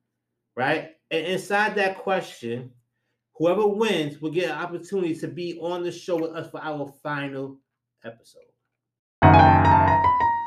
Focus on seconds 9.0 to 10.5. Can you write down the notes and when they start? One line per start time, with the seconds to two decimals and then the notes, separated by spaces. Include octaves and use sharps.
9.22 F#1 F#2 D#3 F#5
9.34 G#5
9.39 G5
9.47 A5
9.55 G#5
9.65 A#5
9.71 A5
9.88 A#5
10.04 B5
10.20 A#5